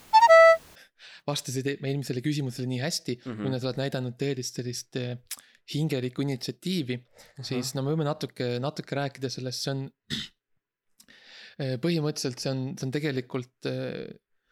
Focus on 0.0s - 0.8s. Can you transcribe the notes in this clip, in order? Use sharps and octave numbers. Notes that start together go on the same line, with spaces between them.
A5
A#5
E5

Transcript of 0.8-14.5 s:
vastasid e-, eelmisele küsimusele nii hästi mm, Mhm. -hmm. kuna sa oled näidanud tõelist sellist eh, hingelikku initsiatiivi, siis no me võime natuke, natuke rääkida sellest, see on. põhimõtteliselt see on, see on tegelikult,